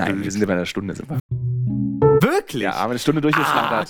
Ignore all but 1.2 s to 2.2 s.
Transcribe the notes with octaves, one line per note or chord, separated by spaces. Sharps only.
B2
G#3 C#4
C#3 A4